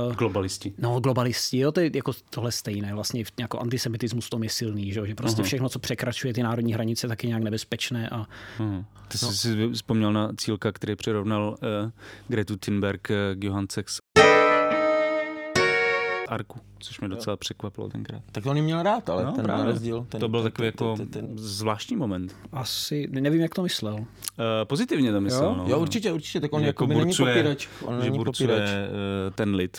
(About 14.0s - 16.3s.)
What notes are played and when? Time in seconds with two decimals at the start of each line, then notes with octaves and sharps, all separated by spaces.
14.16 D4 A4 B4 D#5 G5
14.70 D#4
15.55 F#4 A#4 C#5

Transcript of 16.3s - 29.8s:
Arku, což mě docela překvapilo tenkrát. Tak on ji měl rád, ale no, ten právě. rozdíl. Ten, to byl ten, takový ten, jako ten, ten, ten, zvláštní moment. Asi, nevím, jak to myslel. Uh, pozitivně to myslel. Jo, no. jo určitě, určitě, tak on jako, jako není popírač. On že není popírač. Uh, ten lid